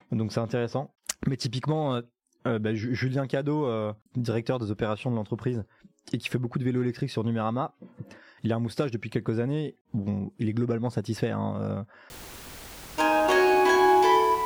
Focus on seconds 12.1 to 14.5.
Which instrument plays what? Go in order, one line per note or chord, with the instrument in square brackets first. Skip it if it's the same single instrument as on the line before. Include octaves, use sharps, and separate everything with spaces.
[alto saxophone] D#4 [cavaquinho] A#4 C5 G#5
[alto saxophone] F#4 [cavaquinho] C#5 D#5 G#5
[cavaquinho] E4 G5 G#5
E4 A4 B5